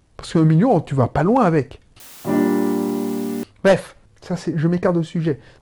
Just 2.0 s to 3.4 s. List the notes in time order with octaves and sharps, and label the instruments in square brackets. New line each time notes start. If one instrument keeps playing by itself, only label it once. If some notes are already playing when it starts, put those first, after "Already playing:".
[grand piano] A#2 G3 D4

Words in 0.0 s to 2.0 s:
Parce qu'un million, tu vas pas loin avec.